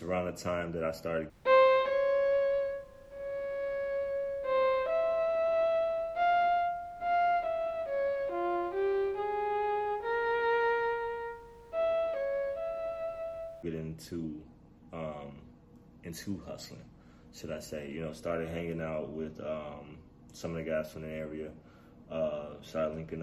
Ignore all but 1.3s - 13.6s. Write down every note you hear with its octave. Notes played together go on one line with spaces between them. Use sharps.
C5
C#5
C#5
C5
E5
F5
F5
E5
C#5
F4
G4
G#4
A#4
E5
C#5
E5